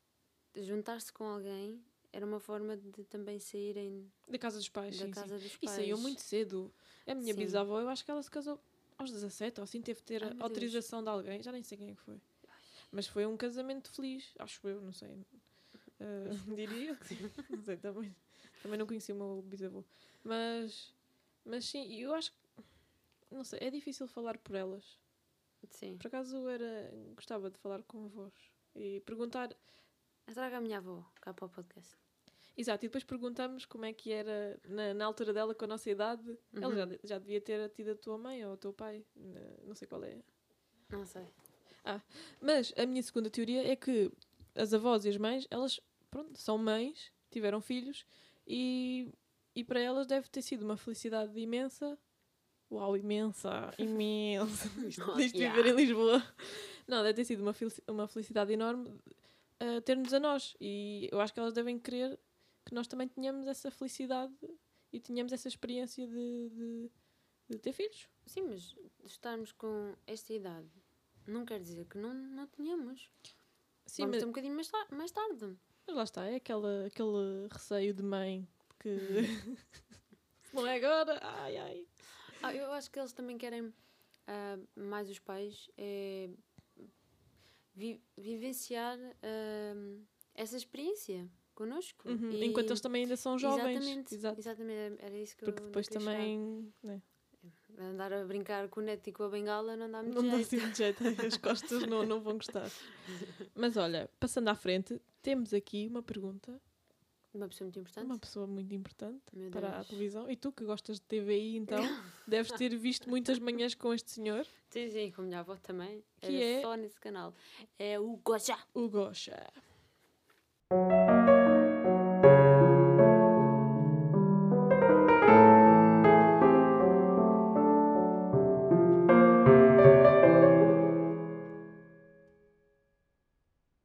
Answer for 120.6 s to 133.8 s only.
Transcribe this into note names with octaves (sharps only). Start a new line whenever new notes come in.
F#3
E5
A#3 D#5
C#5
D#4
F#3
C#3 C#5
F3
A3 C#5
C#3
D#3
G3
B3
C5
A#4
D#4 B4
A#4
G#4
A2 A4
E3
A3 G#4
C4 G4
F#3 G4
A3
D4 A4
F#3
C3
F3
A#3 C5
C3
D5
C3 C#5
D5
E3 C5
C#5
G#3